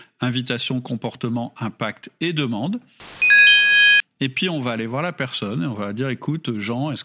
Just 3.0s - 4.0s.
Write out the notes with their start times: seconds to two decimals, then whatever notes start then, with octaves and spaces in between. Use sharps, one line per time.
3.22 D#7
3.30 G#6
3.39 D#7
3.47 G7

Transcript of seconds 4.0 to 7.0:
Et puis on va aller voir la personne et on va dire écoute Jean, est-ce